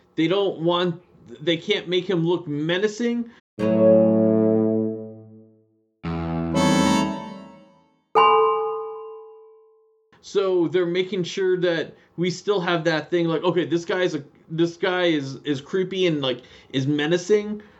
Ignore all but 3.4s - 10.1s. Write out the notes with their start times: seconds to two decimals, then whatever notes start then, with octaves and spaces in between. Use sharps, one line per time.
3.59 A2 F#3 C#4 B4
6.05 E2
6.54 D#3 G3 C4 A4 C#5 B5
6.87 A3 A#5
8.15 A4 G#5 B5 C6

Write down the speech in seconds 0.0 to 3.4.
they don't want, they can't make him look menacing.